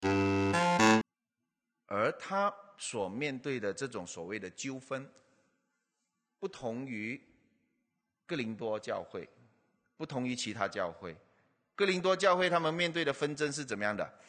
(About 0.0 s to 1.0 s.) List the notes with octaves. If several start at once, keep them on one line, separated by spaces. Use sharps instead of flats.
G2
F3
A2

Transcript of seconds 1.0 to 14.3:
而他所面对的这种所谓的纠纷，不同于哥林多教会。不同于其他教会，哥林多教会他们面对的纷争是怎么样的？